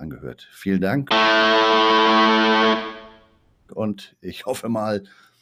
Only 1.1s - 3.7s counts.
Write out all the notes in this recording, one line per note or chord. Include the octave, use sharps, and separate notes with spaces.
A2 A3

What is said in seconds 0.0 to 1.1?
angehört. Vielen Dank